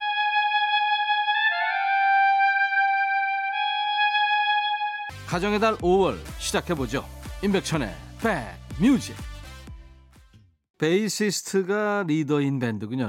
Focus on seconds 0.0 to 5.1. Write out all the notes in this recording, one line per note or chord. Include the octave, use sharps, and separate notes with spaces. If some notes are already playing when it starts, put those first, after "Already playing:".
Already playing: G#5
A5
F5
F#5
G5
G#5